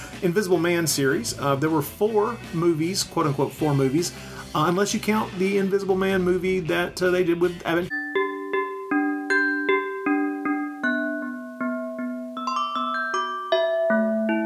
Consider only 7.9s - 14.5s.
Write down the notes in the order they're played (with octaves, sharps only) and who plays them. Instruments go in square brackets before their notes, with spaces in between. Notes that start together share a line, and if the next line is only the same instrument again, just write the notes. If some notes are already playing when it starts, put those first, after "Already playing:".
Already playing: [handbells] D4 A6
G4
G4
D4
G4 G6
G4
D4
D4
B3 F#6
B3
B3
B3
B3 E6
C6
D6
B3 E6
G6
F#4 D6
F#4 E5
A3
E4